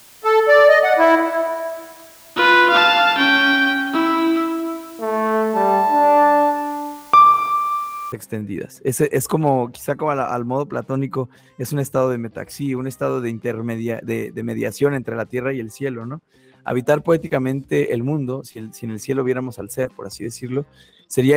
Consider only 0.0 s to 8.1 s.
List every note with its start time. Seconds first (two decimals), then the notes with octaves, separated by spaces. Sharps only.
0.24 A4
0.48 D5
0.69 D#5
0.84 F#5
0.99 E4
2.36 F4 B4
2.70 F5 A5
3.18 C#4 G5
3.93 E4
5.00 A3
5.55 G3 A5
5.89 D4
7.13 D6